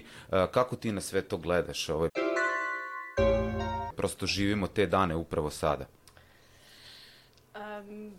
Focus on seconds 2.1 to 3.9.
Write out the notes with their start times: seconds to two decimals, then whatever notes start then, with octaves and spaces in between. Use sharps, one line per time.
2.15 E4 F4 G4 C5 D5 E5
2.36 C6 C#6 F#6 A6 B6
3.17 A1 F2 G4 C#5 C6 G6
3.59 F5 A#5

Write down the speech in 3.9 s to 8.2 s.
prosto živimo te dane upravo sada. Um,